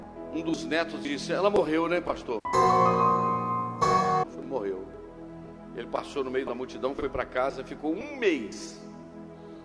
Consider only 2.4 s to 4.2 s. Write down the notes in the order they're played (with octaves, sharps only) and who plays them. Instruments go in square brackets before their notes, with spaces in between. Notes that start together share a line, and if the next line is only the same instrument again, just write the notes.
[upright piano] B5
[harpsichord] A#2 F3 A#3 D#4 F#4 [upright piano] C6
[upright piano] C#6
D#6
C6
[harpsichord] D#3 F#3 A#3 D#4 F#4 [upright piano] C#6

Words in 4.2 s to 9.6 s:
Falei, morreu. Ele passou no meio da multidão, foi para casa, ficou um mês.